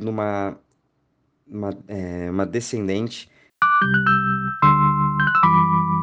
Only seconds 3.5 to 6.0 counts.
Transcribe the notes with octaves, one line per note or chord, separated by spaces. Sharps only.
D6 F#6
C2 C3 G3 G6
F#6
E6 G6
D2 D3 G3 C6 E6
G6
F#6
E6
F#2 E3 G3 B5 D6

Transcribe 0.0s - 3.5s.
numa uma, é, uma descendente